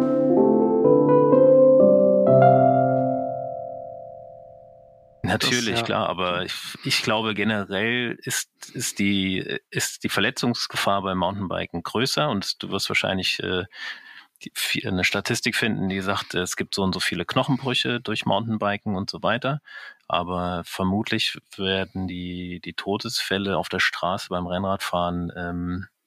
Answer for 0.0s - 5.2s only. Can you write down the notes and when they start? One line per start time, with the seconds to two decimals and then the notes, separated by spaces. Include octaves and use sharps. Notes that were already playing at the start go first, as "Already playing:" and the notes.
Already playing: D3 C4 E4
0.30 F4
0.37 A3 G4
0.61 A4
0.84 D3 B4
1.09 B4
1.32 C4 C5
1.79 G3 D5
2.27 C3 E5
2.42 F5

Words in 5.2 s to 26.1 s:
Natürlich, das, ja. klar, aber ich, ich, glaube generell ist, ist, die, ist die Verletzungsgefahr beim Mountainbiken größer und du wirst wahrscheinlich äh, die, eine Statistik finden, die sagt, es gibt so und so viele Knochenbrüche durch Mountainbiken und so weiter. Aber vermutlich werden die, die Todesfälle auf der Straße beim Rennradfahren ähm,